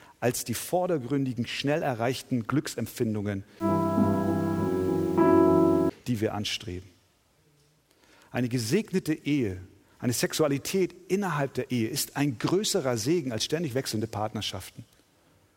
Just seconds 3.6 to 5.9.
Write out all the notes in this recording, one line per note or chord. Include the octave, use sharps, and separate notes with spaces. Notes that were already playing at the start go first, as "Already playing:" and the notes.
Already playing: G2 E4
E3
G2
E3
F#2
E3
F#2 E4
E3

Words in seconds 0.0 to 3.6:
als die vordergründigen, schnell erreichten Glücksempfindungen,